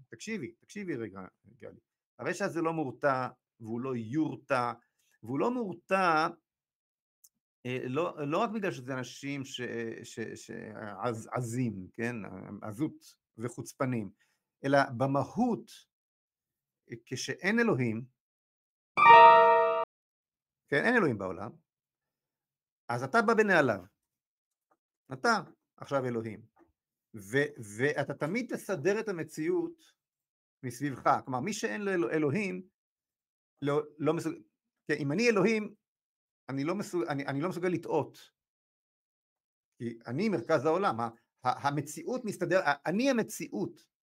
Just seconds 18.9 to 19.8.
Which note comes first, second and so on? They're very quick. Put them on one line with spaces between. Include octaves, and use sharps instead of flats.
D6 D#6 A#5 A#4 E5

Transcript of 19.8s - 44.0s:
כן, אין אלוהים בעולם, אז אתה בא בנעליו. אתה עכשיו אלוהים. ו- ואתה תמיד תסדר את המציאות מסביבך. כלומר, מי שאין לו אלוהים, לא, לא מסוגל... כן, אם אני אלוהים, אני לא, מסוג... אני, אני לא מסוגל לטעות. כי אני מרכז העולם. המציאות מסתדר, אני המציאות.